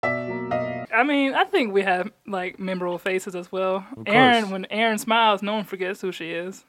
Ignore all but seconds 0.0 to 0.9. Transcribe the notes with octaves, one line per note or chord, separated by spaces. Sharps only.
B2 D5 E5
F#3 A#3
B2 D#5 F5